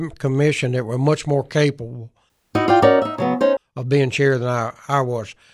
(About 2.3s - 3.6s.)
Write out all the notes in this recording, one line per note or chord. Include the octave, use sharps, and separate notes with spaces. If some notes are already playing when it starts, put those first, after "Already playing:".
D#4 E4 F#4 D#5
F4 D5 G5
C#4 D#4 F#4 A#4 D5
D#4 E5
C#3 F#3 B3
C#4 D#4 C5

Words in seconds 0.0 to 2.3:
commission that were much more capable